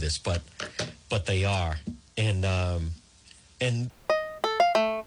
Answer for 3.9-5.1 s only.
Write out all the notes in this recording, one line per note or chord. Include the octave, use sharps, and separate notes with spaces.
D#5
A4
F5
A3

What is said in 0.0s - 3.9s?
this, but but they are, and um, and